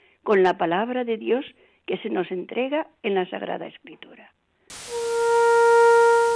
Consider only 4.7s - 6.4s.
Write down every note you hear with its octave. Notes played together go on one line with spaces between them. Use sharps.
A#4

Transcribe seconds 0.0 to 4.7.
con la palabra de Dios que se nos entrega en la Sagrada Escritura.